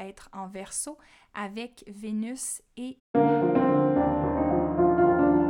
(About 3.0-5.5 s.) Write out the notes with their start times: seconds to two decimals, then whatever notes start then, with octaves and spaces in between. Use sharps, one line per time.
3.14 D3 A#3
3.41 F3
3.55 C4
3.69 D3
3.96 D#2 D4
4.23 D#2
4.37 D#4
4.50 F3
4.77 F3 F4
4.98 F4
5.05 D#2
5.19 D4
5.32 F3